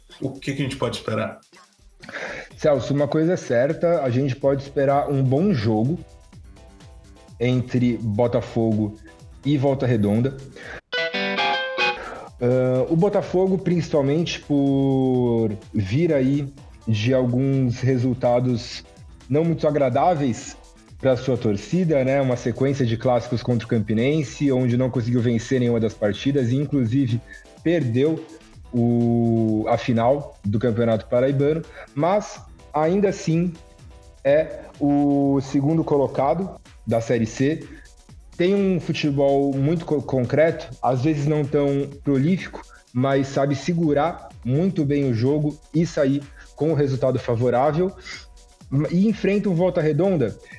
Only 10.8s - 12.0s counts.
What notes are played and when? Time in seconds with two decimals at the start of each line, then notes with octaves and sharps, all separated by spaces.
10.93 B4 E5
11.14 G3 B3
11.38 G4 C5 F5 G5 G#5
11.53 C5
11.78 F#4 B4 C5 G#5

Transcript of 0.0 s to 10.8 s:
O que, que a gente pode esperar? Celso, uma coisa é certa, a gente pode esperar um bom jogo entre Botafogo e Volta Redonda.